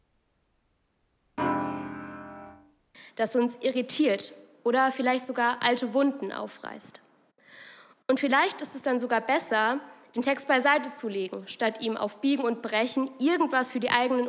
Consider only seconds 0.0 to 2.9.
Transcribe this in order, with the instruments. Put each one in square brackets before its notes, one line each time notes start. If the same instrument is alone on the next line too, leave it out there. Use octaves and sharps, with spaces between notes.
[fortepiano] F2 G#2 C3 [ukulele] D4 C5 B5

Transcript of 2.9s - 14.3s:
das uns irritiert oder vielleicht sogar alte Wunden aufreißt. Und vielleicht ist es dann sogar besser, den Text beiseite zu legen, statt ihm auf Biegen und Brechen irgendwas für die eigenen